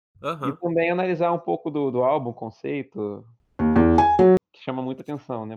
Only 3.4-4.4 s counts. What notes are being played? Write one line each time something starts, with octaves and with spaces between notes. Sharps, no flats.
D#2
E2
G#5
F#3